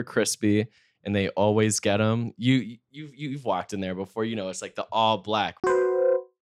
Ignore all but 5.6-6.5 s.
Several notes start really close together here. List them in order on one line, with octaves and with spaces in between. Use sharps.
F#4 C5 B4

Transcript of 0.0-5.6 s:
crispy, and they always get them. You you you've walked in there before. You know, it's like the all black,